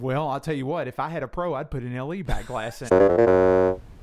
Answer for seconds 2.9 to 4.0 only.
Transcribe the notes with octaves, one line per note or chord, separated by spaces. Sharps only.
F#2
G2
F2
A#2
F#2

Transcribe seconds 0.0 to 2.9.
Well, I'll tell you what. If I had a pro, I'd put an LE back glass in it.